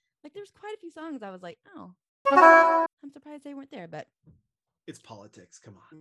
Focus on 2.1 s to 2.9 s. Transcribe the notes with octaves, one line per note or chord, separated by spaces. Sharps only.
C#5
C#4
F#4
E4